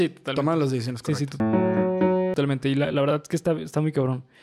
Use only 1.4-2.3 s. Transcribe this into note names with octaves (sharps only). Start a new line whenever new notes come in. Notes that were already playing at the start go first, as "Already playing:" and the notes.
Already playing: A2
F#3
F#3
F#3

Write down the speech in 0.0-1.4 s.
Sí, totalmente. Tomaron las decisiones Sí, sí, correctas.